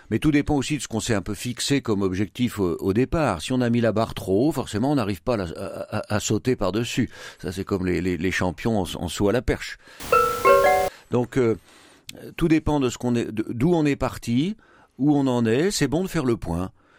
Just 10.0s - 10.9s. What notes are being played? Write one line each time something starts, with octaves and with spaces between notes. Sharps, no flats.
A#4 B4
G4 B4 C#5
D5 F#5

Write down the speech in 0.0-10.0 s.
Mais tout dépend aussi de ce qu'on s'est un peu fixé comme objectif au, départ. Si on a mis la barre trop haut, forcément, on n'arrive pas à, sauter par-dessus. Ça, c'est comme les, champions en, en, à la perche.